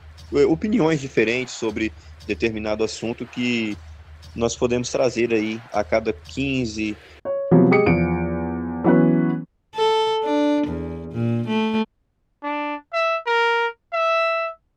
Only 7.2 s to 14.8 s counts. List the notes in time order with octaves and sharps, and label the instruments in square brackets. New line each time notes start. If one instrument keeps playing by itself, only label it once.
[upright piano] C#5
C3 F3 F#3 B3
G#3 G4 D#6 C#7
E2 F3 D7
E3 F#3 B3 C#4 B4
[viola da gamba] A4
D4
E2
A#2
A3
[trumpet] D4
E5
A#4
E5